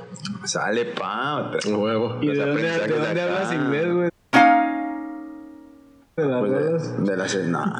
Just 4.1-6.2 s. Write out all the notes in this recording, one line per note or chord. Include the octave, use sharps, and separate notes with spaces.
A#3 C#4 D#4 C#5 F5 G#5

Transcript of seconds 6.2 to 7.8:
¿De las pues de, de las no,